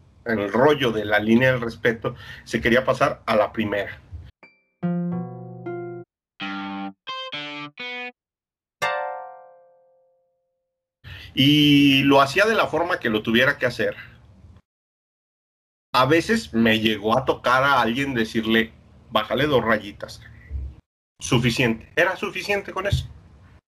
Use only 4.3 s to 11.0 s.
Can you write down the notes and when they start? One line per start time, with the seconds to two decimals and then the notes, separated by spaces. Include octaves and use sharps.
4.43 D7
4.83 F3
5.12 B2
5.66 F4
6.42 G2
7.09 C5
7.33 D3
7.80 B3
8.82 C5 D5 F5 F#5 A5 A#5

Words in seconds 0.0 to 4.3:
el rollo de la línea del respeto, se quería pasar a la primera.